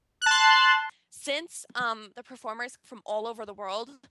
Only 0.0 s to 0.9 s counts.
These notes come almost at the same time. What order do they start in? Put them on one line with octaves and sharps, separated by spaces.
F#6 A5 C6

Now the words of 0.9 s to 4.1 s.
since um, the performers from all over the world